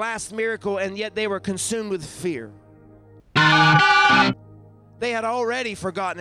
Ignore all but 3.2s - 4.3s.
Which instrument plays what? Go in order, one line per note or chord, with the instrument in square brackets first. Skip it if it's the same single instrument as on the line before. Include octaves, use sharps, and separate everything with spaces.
[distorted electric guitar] D#3 A#4 [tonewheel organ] C6 F#6 A6
[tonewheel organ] G#5 D6 F#6
[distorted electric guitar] G4
C3 G3